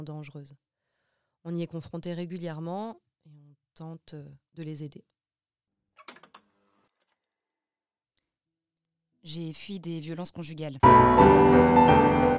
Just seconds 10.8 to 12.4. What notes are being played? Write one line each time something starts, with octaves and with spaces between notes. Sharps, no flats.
B1 B2 A3 B5
E1 E2 D3 G3 B3 A5
E2 E3 B3
A5
E1 E2 D3 A3 G5
B3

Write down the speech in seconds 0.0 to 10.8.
dangereuse. On y est confronté régulièrement et on tente euh, de les aider. J'ai fui des violences conjugales.